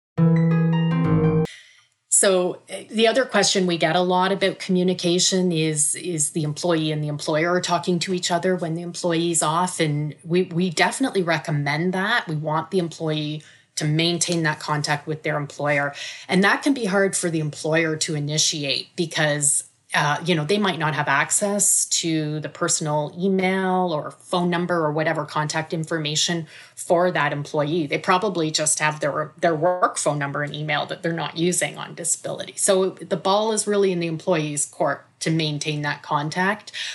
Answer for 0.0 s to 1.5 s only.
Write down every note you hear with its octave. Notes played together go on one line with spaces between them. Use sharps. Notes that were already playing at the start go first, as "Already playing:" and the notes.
E3
B6
G#4
A#5
C4
G#1
G5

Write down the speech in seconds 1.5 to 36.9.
so the other question we get a lot about communication is is the employee and the employer talking to each other when the employee's off and we we definitely recommend that. We want the employee to maintain that contact with their employer and that can be hard for the employer to initiate because uh, you know, they might not have access to the personal email or phone number or whatever contact information for that employee. They probably just have their their work phone number and email that they're not using on disability. So the ball is really in the employee's court to maintain that contact.